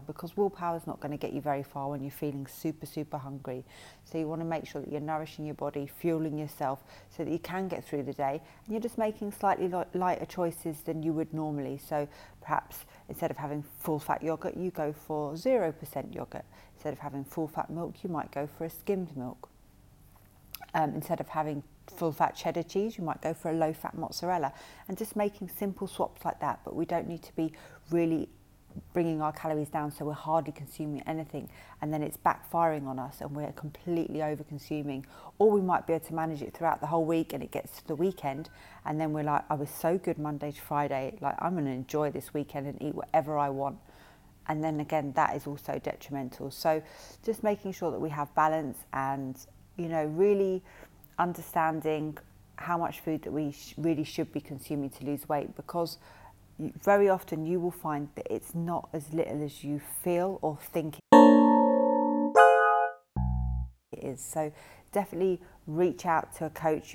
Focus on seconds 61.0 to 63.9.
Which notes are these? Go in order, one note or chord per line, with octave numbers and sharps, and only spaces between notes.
A#3 D4 C5 C#5 A5 A#5
A4 C5 F5 G#5 D#6 F#6
B1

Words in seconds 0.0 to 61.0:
Because willpower is not going to get you very far when you're feeling super, super hungry. So you want to make sure that you're nourishing your body, fueling yourself so that you can get through the day. And you're just making slightly lighter choices than you would normally. So perhaps instead of having full fat yogurt, you go for 0% yogurt. Instead of having full fat milk, you might go for a skimmed milk. Um, instead of having full fat cheddar cheese, you might go for a low fat mozzarella, and just making simple swaps like that. But we don't need to be really bringing our calories down so we're hardly consuming anything and then it's backfiring on us and we're completely over consuming or we might be able to manage it throughout the whole week and it gets to the weekend and then we're like I was so good Monday to Friday like I'm going to enjoy this weekend and eat whatever I want. And then again that is also detrimental. So just making sure that we have balance and you know really understanding how much food that we sh- really should be consuming to lose weight because very often you will find that it's not as little as you feel or think